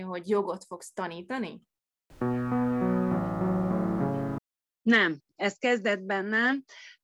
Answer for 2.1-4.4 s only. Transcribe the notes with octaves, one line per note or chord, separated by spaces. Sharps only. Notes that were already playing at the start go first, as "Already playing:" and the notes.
B2
B3
F#3
A1
F#3
A2
C#3